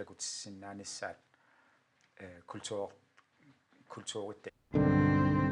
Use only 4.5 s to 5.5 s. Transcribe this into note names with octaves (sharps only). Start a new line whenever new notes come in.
B1 G2 D3 D#3 C4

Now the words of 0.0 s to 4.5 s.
такутиссиннааниссаат э культур культуритта